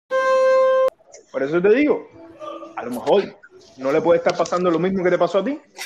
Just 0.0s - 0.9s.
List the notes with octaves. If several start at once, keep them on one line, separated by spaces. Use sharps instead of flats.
C5